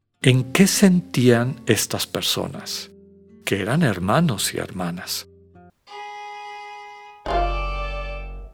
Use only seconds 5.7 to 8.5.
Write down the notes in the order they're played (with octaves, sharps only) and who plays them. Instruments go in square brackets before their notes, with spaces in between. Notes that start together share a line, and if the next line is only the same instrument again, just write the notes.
[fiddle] G#4 B5
[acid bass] F#1 [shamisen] D#4 F4 F5 [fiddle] A4 G5 [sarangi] D5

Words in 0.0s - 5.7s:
en qué sentían estas personas, que eran hermanos y hermanas.